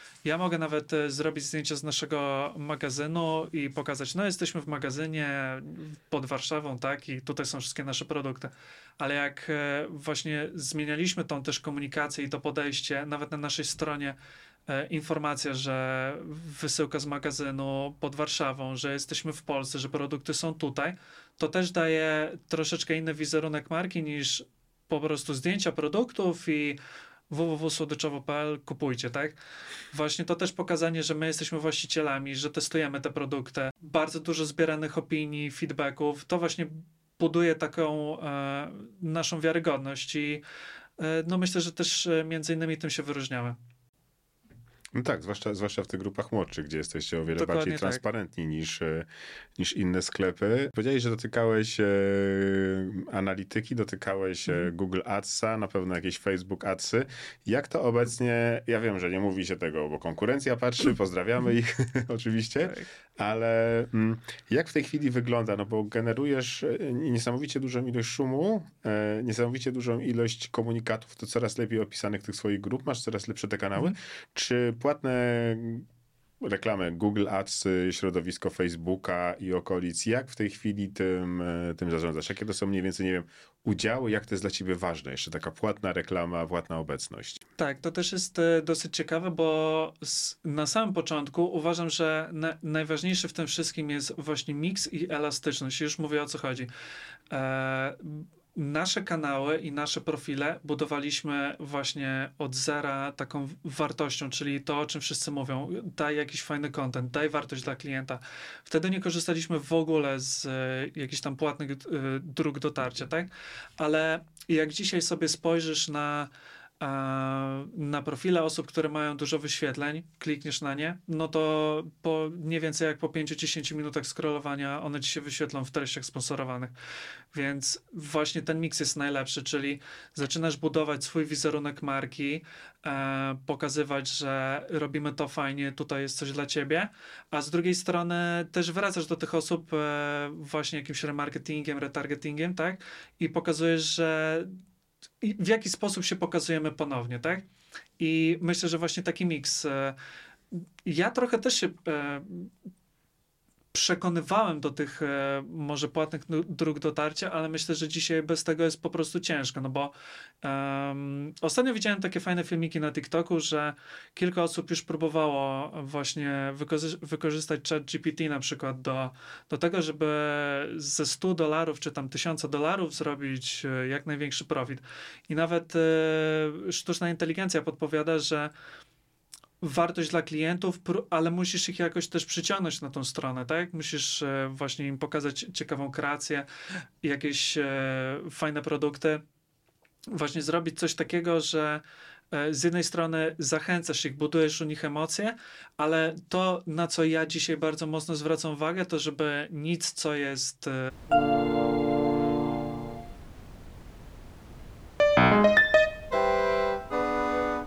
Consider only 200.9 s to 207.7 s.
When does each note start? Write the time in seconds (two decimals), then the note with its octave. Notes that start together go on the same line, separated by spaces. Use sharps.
201.11 A#2 D3 F5
205.00 D5
205.17 B1
205.31 G#3
205.44 D#5
205.57 A6
205.74 D#5
206.12 G3 B4 C5 E5 G5
206.91 B3 D4 G#4 B4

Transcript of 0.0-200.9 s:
ja mogę nawet zrobić zdjęcie z naszego magazynu i pokazać, no jesteśmy w magazynie pod Warszawą, tak, i tutaj są wszystkie nasze produkty. Ale jak właśnie zmienialiśmy tą też komunikację i to podejście, nawet na naszej stronie, informacja, że wysyłka z magazynu pod Warszawą, że jesteśmy w Polsce, że produkty są tutaj, to też daje troszeczkę inny wizerunek marki niż po prostu zdjęcia produktów i www.słodyczowo.pl kupujcie, tak? Właśnie to też pokazanie, że my jesteśmy właścicielami, że testujemy te produkty. Bardzo dużo zbieranych opinii, feedbacków. To właśnie buduje taką e, naszą wiarygodność i e, no myślę, że też e, między innymi tym się wyróżniamy. No tak, zwłaszcza, zwłaszcza w tych grupach młodszych, gdzie jesteście o wiele Dokładnie bardziej tak. transparentni niż, e, niż inne sklepy. Powiedziałeś, że dotykałeś e, analityki, dotykałeś Mhm. e, Google Adsa, na pewno jakieś Facebook Adsy. Jak to obecnie, ja wiem, że nie mówi się tego, bo konkurencja patrzy, pozdrawiamy ich oczywiście, Tak. ale mm, jak w tej chwili wygląda? No bo generujesz e, niesamowicie dużą ilość szumu, e, niesamowicie dużą ilość komunikatów, to coraz lepiej opisanych tych swoich grup, masz coraz lepsze te kanały. Czy płatne reklamy Google Ads, y, środowisko Facebooka i okolic, jak w tej chwili tym, e, tym zarządzasz? Jakie to są mniej więcej, nie wiem, udziały, jak to jest dla ciebie ważne? Jeszcze taka płatna reklama, płatna obecność. Tak, to też jest e, dosyć ciekawe, bo na samym początku uważam, że na, najważniejszy w tym wszystkim jest właśnie miks i elastyczność. Już mówię o co chodzi. E, nasze kanały i nasze profile budowaliśmy właśnie od zera taką wartością, czyli to, o czym wszyscy mówią. Daj jakiś fajny content, daj wartość dla klienta. Wtedy nie korzystaliśmy w ogóle z e, jakichś tam płatnych e, dróg dotarcia, tak? Ale jak dzisiaj sobie spojrzysz na na profile osób, które mają dużo wyświetleń, klikniesz na nie, no to po nie więcej jak po 5-10 minutach scrollowania one ci się wyświetlą w treściach sponsorowanych. Więc właśnie ten miks jest najlepszy, czyli zaczynasz budować swój wizerunek marki, e, pokazywać, że robimy to fajnie, tutaj jest coś dla ciebie, a z drugiej strony też wracasz do tych osób e, właśnie jakimś remarketingiem, retargetingiem, tak? I pokazujesz, że w jaki sposób się pokazujemy ponownie, tak? I myślę, że właśnie taki miks. e, Ja trochę też się e, przekonywałem do tych e, może płatnych dróg dotarcia, ale myślę, że dzisiaj bez tego jest po prostu ciężko, no bo ostatnio widziałem takie fajne filmiki na TikToku, że kilka osób już próbowało właśnie wykorzy- wykorzystać chat GPT na przykład do, do tego, żeby ze 100 dolarów czy tam 1000 dolarów zrobić e, jak największy profit. I nawet e, sztuczna inteligencja podpowiada, że wartość dla klientów, ale musisz ich jakoś też przyciągnąć na tą stronę, tak? Musisz e, właśnie im pokazać ciekawą kreację, jakieś e, fajne produkty. Właśnie zrobić coś takiego, że e, z jednej strony zachęcasz ich, budujesz u nich emocje, ale to, na co ja dzisiaj bardzo mocno zwracam uwagę, to żeby nic, co jest